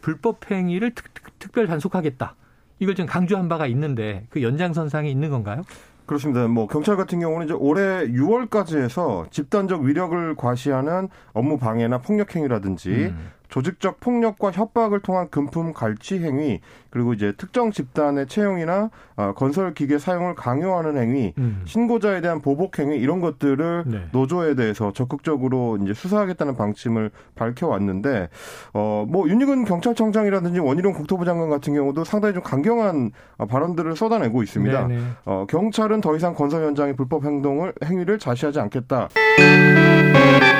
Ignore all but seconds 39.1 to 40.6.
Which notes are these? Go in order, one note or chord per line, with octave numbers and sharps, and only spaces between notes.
A4 B6
D3 F#3 G6 D#7
E4
C#3 C4 C#5
G4 A5 D6 G#6